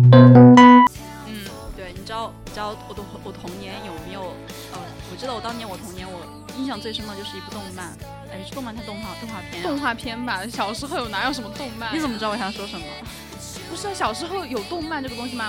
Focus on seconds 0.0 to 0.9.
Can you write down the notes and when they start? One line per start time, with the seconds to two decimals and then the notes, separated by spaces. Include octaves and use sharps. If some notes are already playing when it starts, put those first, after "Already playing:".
Already playing: B2
0.13 B3 C5
0.35 B3
0.57 B3 B5